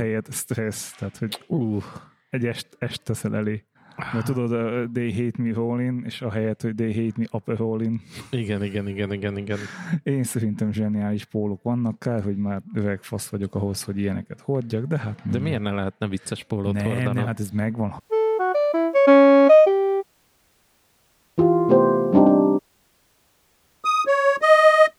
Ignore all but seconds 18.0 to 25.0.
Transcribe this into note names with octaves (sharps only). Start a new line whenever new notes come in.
A4
F#4
D5
E4
C#5
C#4
D#5
G4
E3 F4 G4
C3 A3 B3 G4 C5
G3 C4 D4 D#4 G4
D4
D#6
C#5
D#5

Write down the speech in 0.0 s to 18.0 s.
helyett stressz, tehát hogy uh, egy est, est teszel elé. Mert tudod, uh, they hate me rolling, és a helyet, hogy they hate me upper rolling. Igen, igen, igen, igen, igen. Én szerintem zseniális pólók vannak, kár, hogy már öveg fasz vagyok ahhoz, hogy ilyeneket hordjak, de hát... De miért ne lehetne vicces pólót nem, hordani? Nem, hát ez megvan,